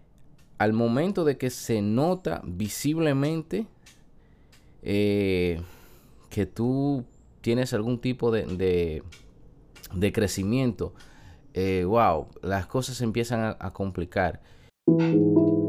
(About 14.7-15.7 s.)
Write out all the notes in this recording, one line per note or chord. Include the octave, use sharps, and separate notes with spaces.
E3
G#2
E4